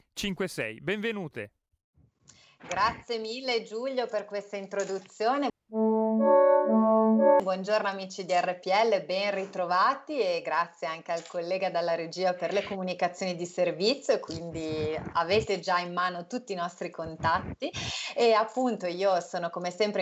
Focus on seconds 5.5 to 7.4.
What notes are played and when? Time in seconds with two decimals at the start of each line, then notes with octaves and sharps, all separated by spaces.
5.72 A3
6.20 D4 F#4 C#5
6.67 A3
7.14 D4 F#4 C#5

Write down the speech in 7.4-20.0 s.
buongiorno amici di RPL, ben ritrovati e grazie anche al collega dalla regia per le comunicazioni di servizio, quindi avete già in mano tutti i nostri contatti e appunto io sono come sempre